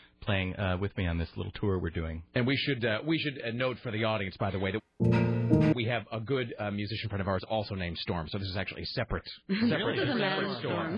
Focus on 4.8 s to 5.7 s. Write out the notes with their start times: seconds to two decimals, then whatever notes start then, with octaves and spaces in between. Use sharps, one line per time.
5.00 A#2 F3 A3
5.50 D#3 A3 D#4 A#4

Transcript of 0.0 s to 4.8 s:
playing uh, with me on this little tour we're doing. And we should uh, we should uh, note for the audience, by the way, that